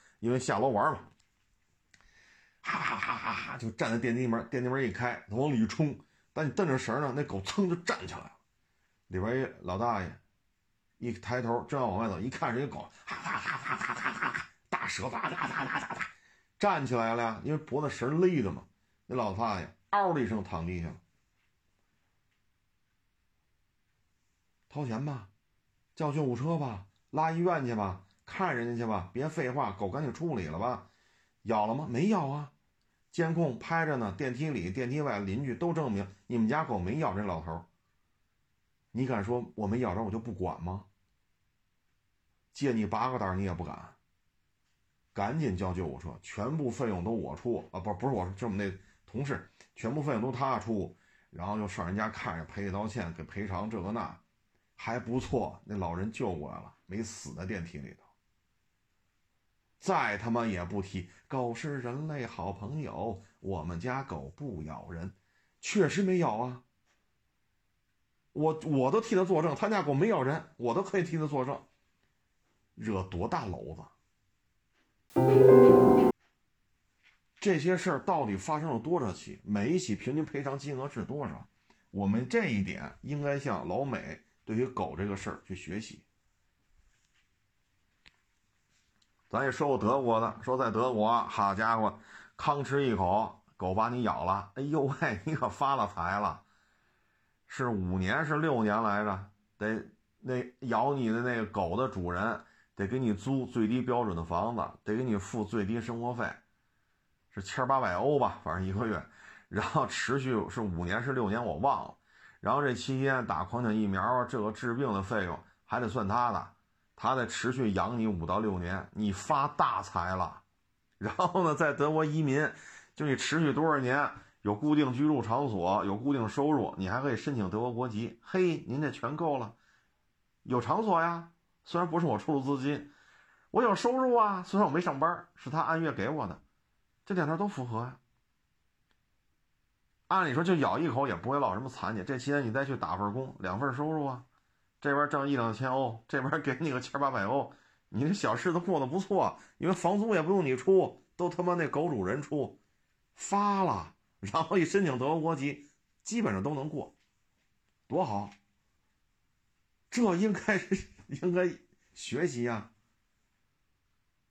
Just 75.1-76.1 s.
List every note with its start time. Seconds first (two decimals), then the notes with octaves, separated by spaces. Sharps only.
75.16 C3 G4
75.28 G#4
75.34 C3
75.40 B4
75.48 B3 C5
75.58 B4
75.68 B1
75.85 D2